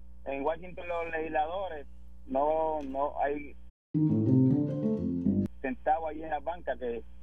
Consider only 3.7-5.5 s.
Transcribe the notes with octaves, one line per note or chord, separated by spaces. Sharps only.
D#3
A2
C3
D3
C5
A3
F2
G1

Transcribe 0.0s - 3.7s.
en Washington los legisladores no no hay